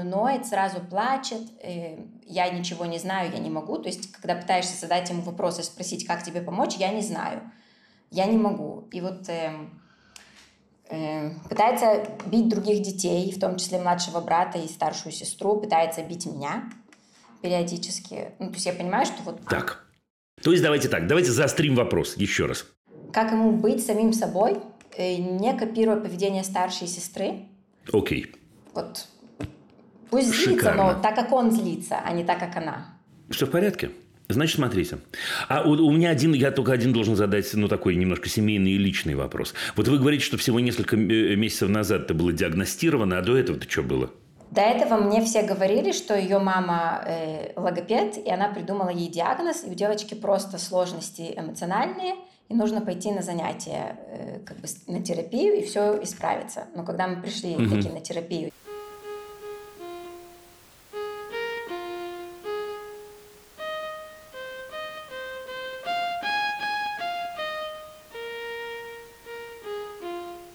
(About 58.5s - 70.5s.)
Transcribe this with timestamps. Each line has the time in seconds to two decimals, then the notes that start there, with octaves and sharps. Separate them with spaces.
58.66 G#4
59.03 G#4
59.42 G#4
59.79 F4
60.93 G#4
61.32 A#4
61.69 F4
62.45 G#4
63.59 D#5
64.34 C5
64.71 D#5
65.10 C5
65.47 C5
65.85 F5
66.23 G#5
66.60 G#5
66.99 F5
67.37 D#5
68.12 A#4
69.26 A#4
69.63 G#4
70.02 F4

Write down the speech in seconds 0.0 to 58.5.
ноет, сразу плачет, э, я ничего не знаю, я не могу. То есть, когда пытаешься задать ему вопрос и спросить, как тебе помочь, я не знаю, я не могу. И вот эм, пытается бить других детей, в том числе младшего брата и старшую сестру, пытается бить меня периодически. Ну, то есть я понимаю, что вот Так. То есть давайте так, давайте заострим вопрос еще раз. как ему быть самим собой, э, не копируя поведение старшей сестры, Окей. Вот пусть злится, Шикарно. но так, как он злится, а не так, как она. Все в порядке? Значит, смотрите. А у, у меня один, я только один должен задать, ну, такой немножко семейный и личный вопрос. Вот вы говорите, что всего несколько э, месяцев назад это было диагностировано, а до этого-то что было? До этого мне все говорили, что ее мама э, логопед, и она придумала ей диагноз, и у девочки просто сложности эмоциональные, и нужно пойти на занятия, э, как бы на терапию, и все исправится. Но когда мы пришли таки на терапию,